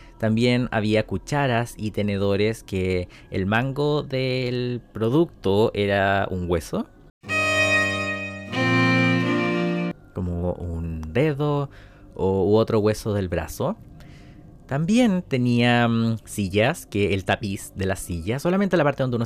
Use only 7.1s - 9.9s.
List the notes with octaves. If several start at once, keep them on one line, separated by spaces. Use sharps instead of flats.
G2 D#5
A#2 F3 C4
F3 A#3 D4